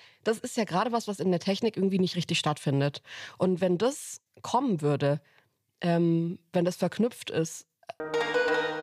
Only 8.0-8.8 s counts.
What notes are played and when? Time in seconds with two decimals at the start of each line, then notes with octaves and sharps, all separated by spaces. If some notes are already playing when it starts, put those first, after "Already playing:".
Already playing: D#3
8.14 A#4
8.20 A#3
8.34 B4
8.48 D#3
8.54 A#4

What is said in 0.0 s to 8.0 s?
das ist ja gerade was, was in der Technik irgendwie nicht richtig stattfindet. Und wenn das kommen würde, ähm, wenn das verknüpft ist,